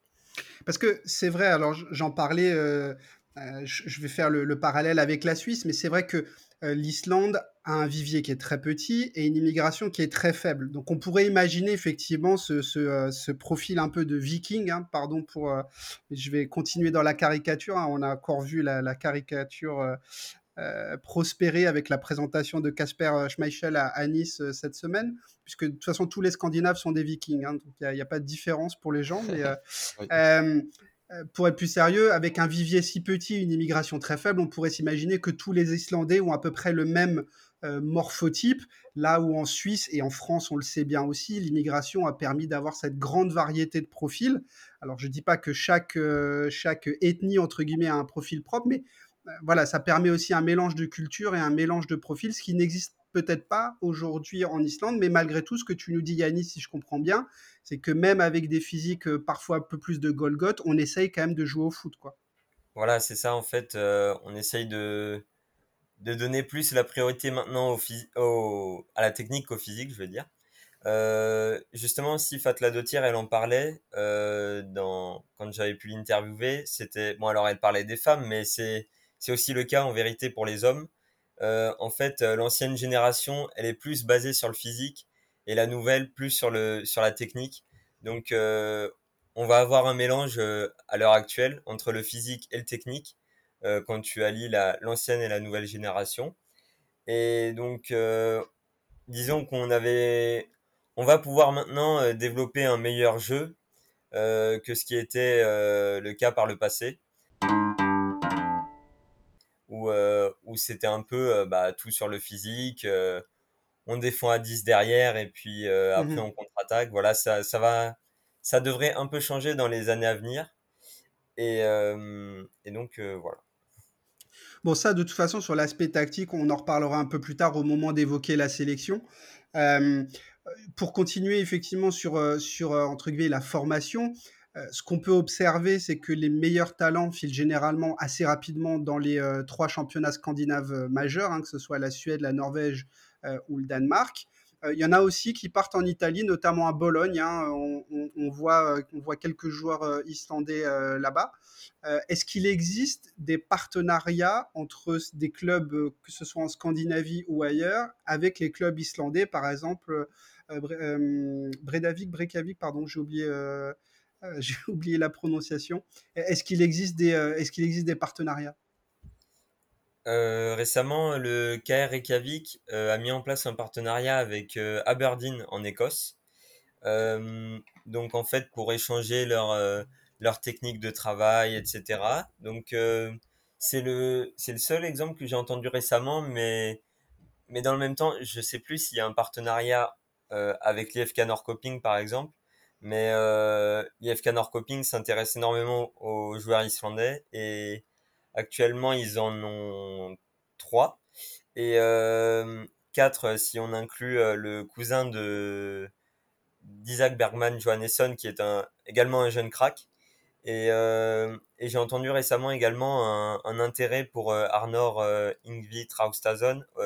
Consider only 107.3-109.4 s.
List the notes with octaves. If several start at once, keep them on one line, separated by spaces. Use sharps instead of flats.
G2
G#2
G2
F2
F#2
F2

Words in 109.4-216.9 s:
où, euh, où c'était un peu euh, bah, tout sur le physique. Euh, on défend à 10 derrière et puis après mhm. on contre-attaque. Voilà, ça, ça va, ça devrait un peu changer dans les années à venir. Et, et donc voilà. Bon, ça, de toute façon, sur l'aspect tactique, on en reparlera un peu plus tard au moment d'évoquer la sélection. Euh, pour continuer effectivement sur, sur entre guillemets la formation, ce qu'on peut observer, c'est que les meilleurs talents filent généralement assez rapidement dans les trois championnats scandinaves majeurs, hein, que ce soit la Suède, la Norvège ou le Danemark. Il y en a aussi qui partent en Italie, notamment à Bologne. Hein, on, on, voit, quelques joueurs islandais là-bas. Est-ce qu'il existe des partenariats entre des clubs, que ce soit en Scandinavie ou ailleurs, avec les clubs islandais, par exemple euh, Bredavik, Brekavik, pardon, j'ai oublié, euh, euh, la prononciation. Est-ce qu'il existe des partenariats? Récemment, le KR Reykjavik a mis en place un partenariat avec Aberdeen en Écosse. donc en fait, pour échanger leur leur technique de travail, etc. Donc c'est le c'est le seul exemple que j'ai entendu récemment, mais mais dans le même temps, je sais plus s'il y a un partenariat euh, avec l'IFK Norrköping par exemple. Mais euh, l'IFK Norrköping s'intéresse énormément aux joueurs islandais et actuellement ils en ont trois. Et euh, quatre si on inclut euh, le cousin de d'Isaac Bergman Johannesson qui est un également un jeune crack. Et, euh, et j'ai entendu récemment également un, un intérêt pour euh, Arnor euh, Ingvi Traustason